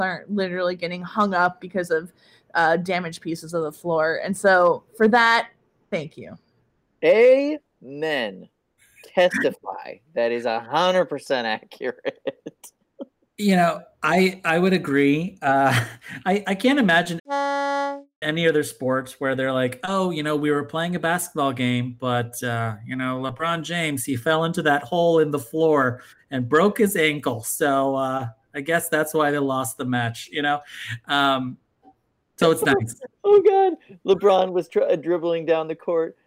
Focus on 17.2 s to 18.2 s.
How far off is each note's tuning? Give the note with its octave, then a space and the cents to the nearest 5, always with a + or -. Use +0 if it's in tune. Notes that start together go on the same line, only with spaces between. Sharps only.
C#4 +20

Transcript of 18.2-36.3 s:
any other sports where they're like, oh, you know, we were playing a basketball game, but uh, you know, LeBron James he fell into that hole in the floor and broke his ankle. So uh, I guess that's why they lost the match. You know, um, so it's nice. Oh God! LeBron was tr- dribbling down the court,